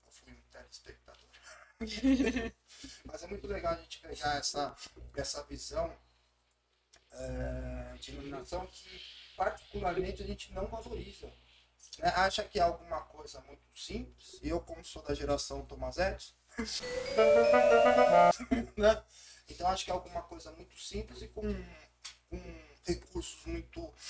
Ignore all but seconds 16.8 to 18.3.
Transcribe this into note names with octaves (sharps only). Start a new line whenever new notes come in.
B4
C5
C#5
A3 D5
A#3
D#5
B3
E5
A#3 F5
B3
B3 D#5
F3